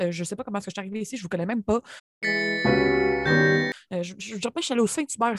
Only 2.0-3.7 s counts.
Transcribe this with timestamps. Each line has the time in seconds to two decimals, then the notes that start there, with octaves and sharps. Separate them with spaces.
2.23 E3 G#3 A6 B6 C#7
2.64 C#2 C#4 F#4 G4 B4
3.26 D#3 G3 B3 C#4 G4 G6 A#6